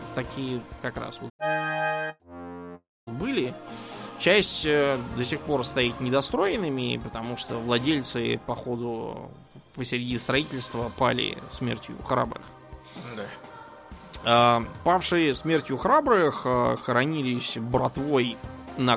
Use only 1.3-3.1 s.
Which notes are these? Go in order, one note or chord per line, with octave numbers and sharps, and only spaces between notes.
D#3 D#5 G#5 G6
F2